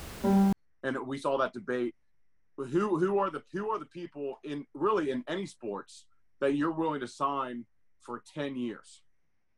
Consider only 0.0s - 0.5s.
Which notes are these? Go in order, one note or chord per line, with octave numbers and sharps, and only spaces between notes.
G3